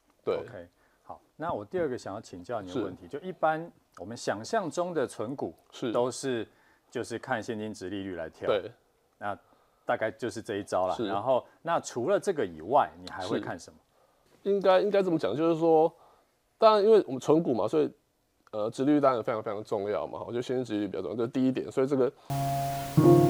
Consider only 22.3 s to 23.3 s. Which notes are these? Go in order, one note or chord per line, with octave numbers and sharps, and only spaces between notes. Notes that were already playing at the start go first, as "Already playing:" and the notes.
Already playing: C#3
D#3
C#3 F3